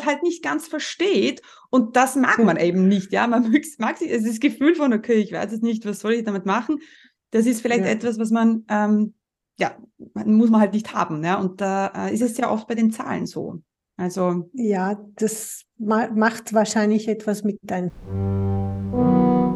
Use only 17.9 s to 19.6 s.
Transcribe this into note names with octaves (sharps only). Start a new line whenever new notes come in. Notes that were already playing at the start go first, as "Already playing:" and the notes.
G2 G3
D#3 E3 F#3 B3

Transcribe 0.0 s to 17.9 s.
halt nicht ganz versteht, und das mag man eben nicht, ja, man mag sich, es ist das Gefühl von, okay, ich weiß es nicht, was soll ich damit machen, das ist vielleicht ja. etwas, was man, ähm, ja, muss man halt nicht haben, ja, und da äh, ist es ja oft bei den Zahlen so. Also. Ja, das macht wahrscheinlich etwas mit deinem